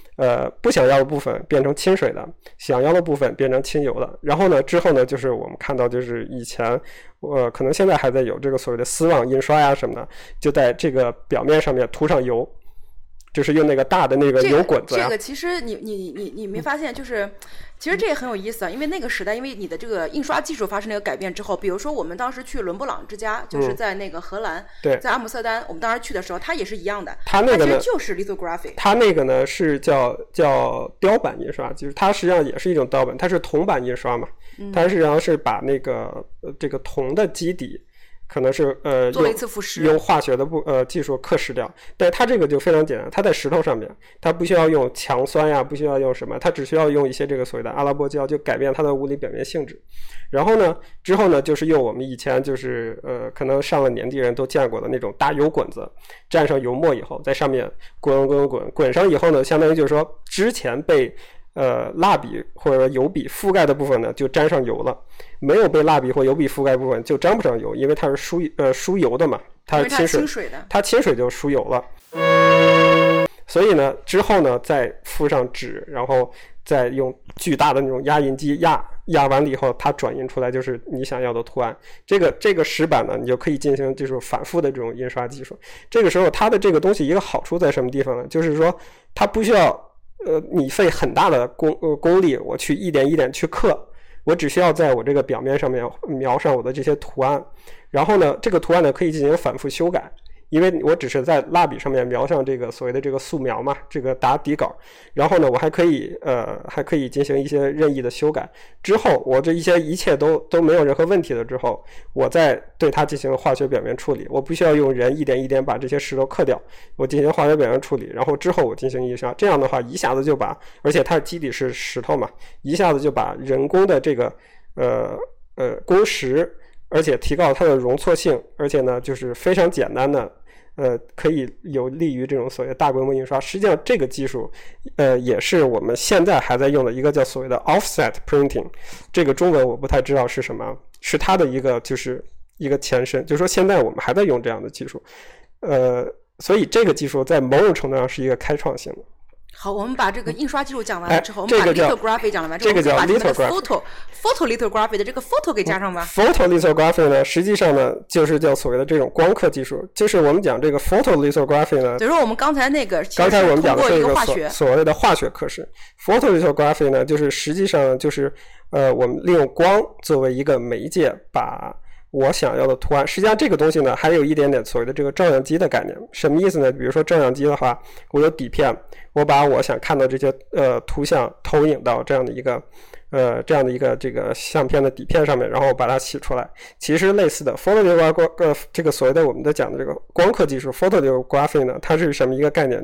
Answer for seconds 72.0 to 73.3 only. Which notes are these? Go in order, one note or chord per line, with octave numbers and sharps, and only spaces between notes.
E3 C#5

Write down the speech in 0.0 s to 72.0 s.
呃不想要的部分变成清水的，想要的部分变成清油的。然后呢，之后呢，就是我们看到就是以前。呃，可能现在还在有这个所谓的丝网印刷呀什么的，就在这个表面上面涂上油，就是用那个大的那个油滚子这个其实你你你你没发现就是。其实这也很有意思啊，因为那个时代，因为你的这个印刷技术发生了一个改变之后，比如说我们当时去伦勃朗之家，就是在那个荷兰，在阿姆斯特丹，我们当时去的时候，它也是一样的。它那个呢，就是 lithography。它那个呢是叫叫雕版印刷，就是它实际上也是一种雕版，它是铜版印刷嘛，它实际上是把那个呃这个铜的基底。可能是呃用化学的不呃技术刻蚀掉，但它这个就非常简单，它在石头上面，它不需要用强酸呀，不需要用什么，它只需要用一些这个所谓的阿拉伯胶，就改变它的物理表面性质。然后呢，之后呢，就是用我们以前就是呃可能上了年纪人都见过的那种大油滚子，蘸上油墨以后，在上面滚滚滚滚上以后呢，相当于就是说之前被。呃，蜡笔或者油笔覆盖的部分呢，就沾上油了；没有被蜡笔或油笔覆盖部分就沾不上油，因为它是疏呃疏油的嘛，它是亲水的，它亲水就疏油了。